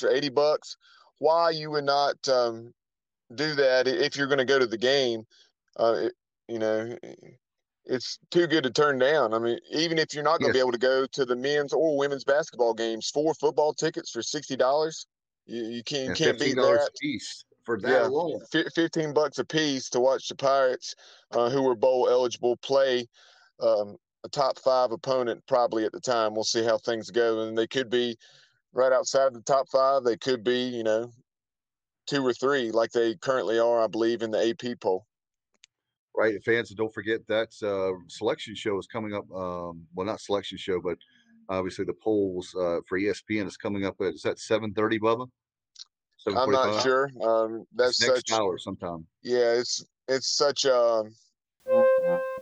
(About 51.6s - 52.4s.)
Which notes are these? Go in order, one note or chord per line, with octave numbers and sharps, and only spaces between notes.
A#2 C5
F3 C4 C5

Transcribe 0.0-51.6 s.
or 80 bucks. Why you would not um, do that if you're going to go to the game? Uh, it, you know, it's too good to turn down. I mean, even if you're not going to yes. be able to go to the men's or women's basketball games, four football tickets for sixty dollars, you, you can't and can't beat that. Piece for that yeah, alone. F- Fifteen bucks a piece to watch the Pirates, uh, who were bowl eligible, play um, a top five opponent probably at the time. We'll see how things go, and they could be right outside the top five. They could be, you know, two or three like they currently are, I believe, in the AP poll right? Fans, don't forget that uh, selection show is coming up. Um, well, not selection show, but obviously the polls uh, for ESPN is coming up at is that seven thirty, Bubba? I'm not sure. Um, that's it's next such, hour sometime. Yeah, it's it's such a